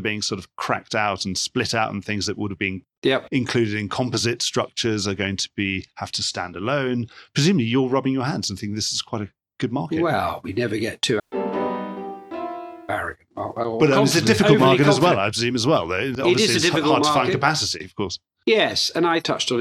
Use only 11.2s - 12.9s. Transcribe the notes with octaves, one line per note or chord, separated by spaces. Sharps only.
G3 G#3 A#3 G4 A4
F#3 G3 B3 D#4 G4 B4
G4
E4 F4